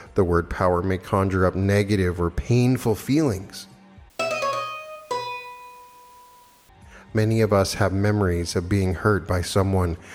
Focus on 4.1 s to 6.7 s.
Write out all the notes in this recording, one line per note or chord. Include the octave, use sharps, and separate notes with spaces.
E5
D#5
C#5
D#5
B4